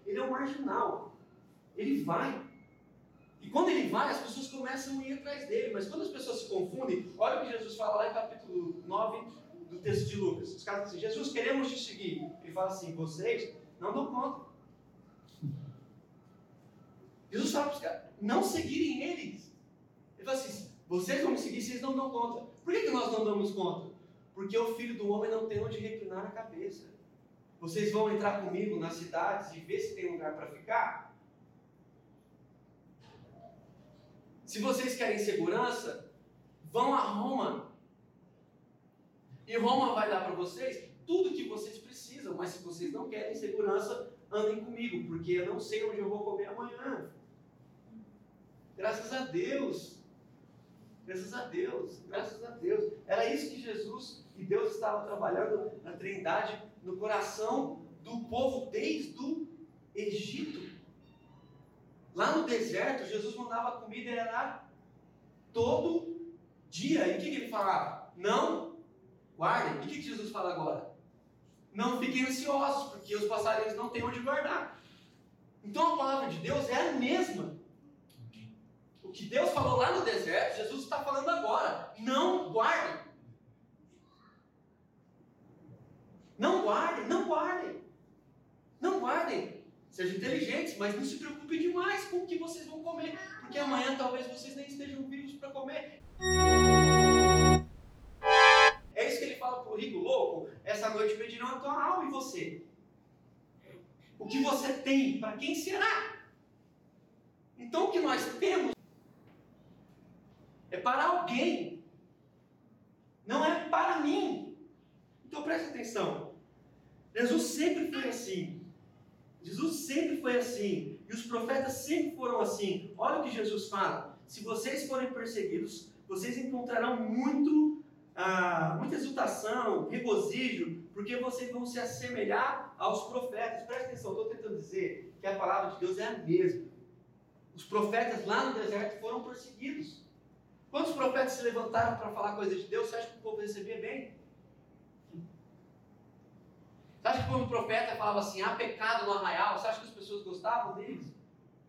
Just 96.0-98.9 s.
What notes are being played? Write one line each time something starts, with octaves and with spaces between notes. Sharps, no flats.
D#2 F#4 A#6
A4 C5 D5 G5 G#5 B5